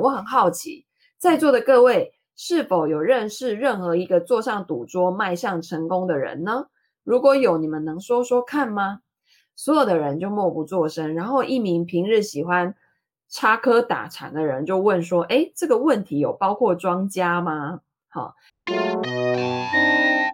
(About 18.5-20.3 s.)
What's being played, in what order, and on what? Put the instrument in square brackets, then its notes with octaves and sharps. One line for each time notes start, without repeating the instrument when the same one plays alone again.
[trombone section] F#3 G#3 A3 [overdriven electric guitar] F4
[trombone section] B2 [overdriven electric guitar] D#5
[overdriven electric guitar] G5 A5
[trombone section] C4 D4 D#4 [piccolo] A#6